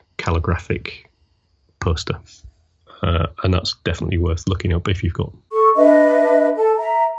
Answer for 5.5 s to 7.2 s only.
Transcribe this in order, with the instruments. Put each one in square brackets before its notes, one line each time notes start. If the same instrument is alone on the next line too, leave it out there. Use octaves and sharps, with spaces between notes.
[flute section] A4 C#6
D4 B4 D#5 E5
A4 A5
E5 A#5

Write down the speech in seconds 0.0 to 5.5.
calligraphic poster. Uh, and that's definitely worth looking up if you've got